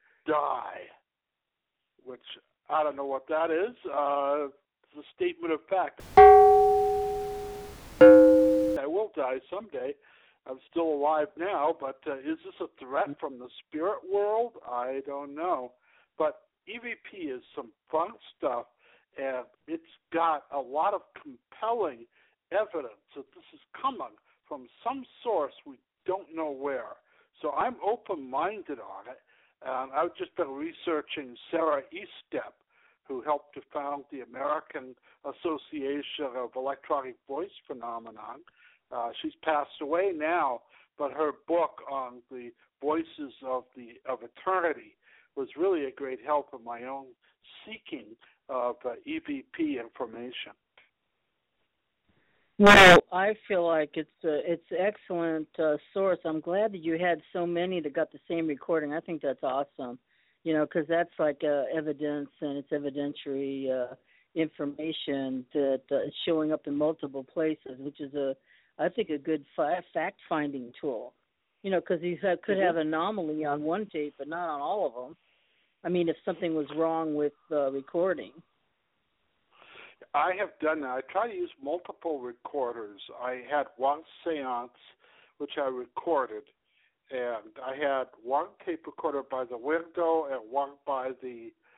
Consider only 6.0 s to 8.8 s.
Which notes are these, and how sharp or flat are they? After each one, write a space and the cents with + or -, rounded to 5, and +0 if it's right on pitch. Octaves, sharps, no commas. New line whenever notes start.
G#4 -20 F#5 +40
D#4 +0 C5 -25